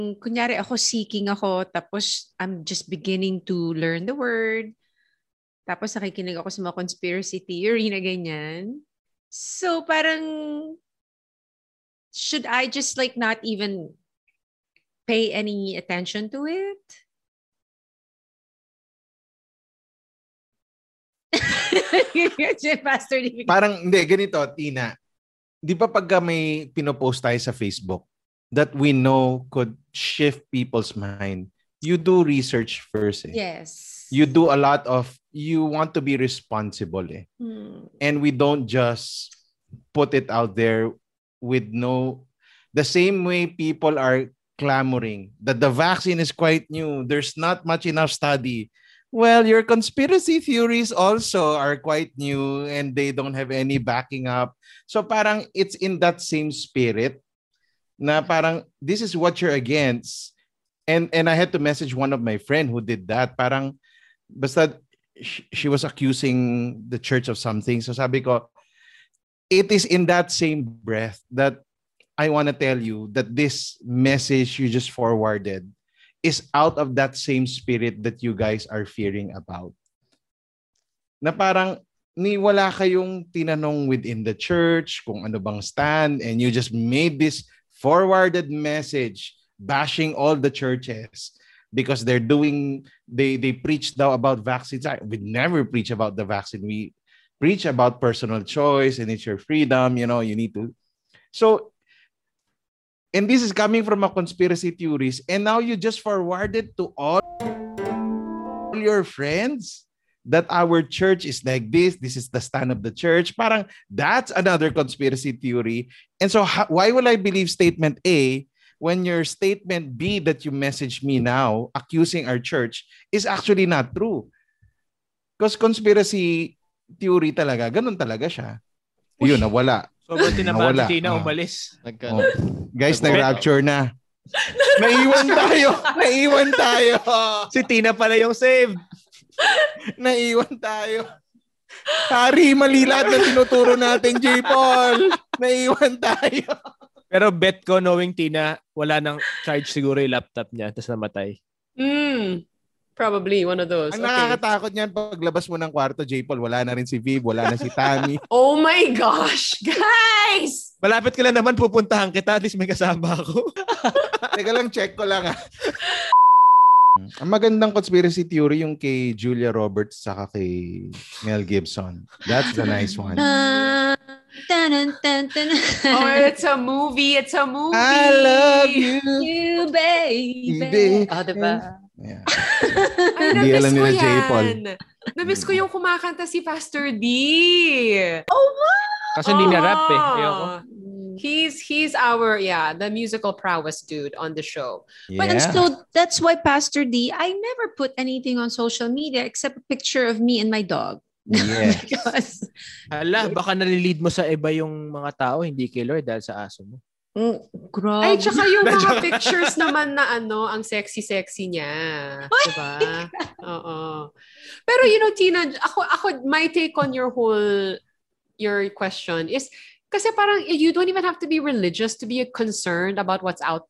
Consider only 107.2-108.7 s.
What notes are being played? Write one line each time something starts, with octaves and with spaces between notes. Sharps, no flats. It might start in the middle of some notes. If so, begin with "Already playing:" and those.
Already playing: F4
A#3
A3
G3
A3 E4
D4
E4
A#3
C4